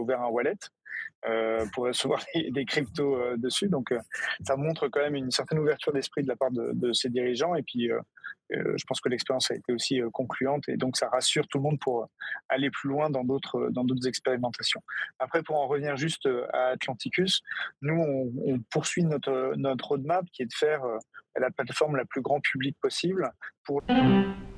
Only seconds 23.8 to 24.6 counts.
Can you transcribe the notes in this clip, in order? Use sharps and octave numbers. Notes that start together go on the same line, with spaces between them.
B3
C4
C3
G3